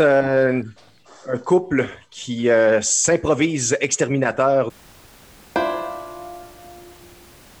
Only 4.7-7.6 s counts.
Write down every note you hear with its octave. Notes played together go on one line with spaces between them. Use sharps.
D4 E4 F4 C5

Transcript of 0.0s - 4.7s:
un, un couple qui euh, s'improvise exterminateur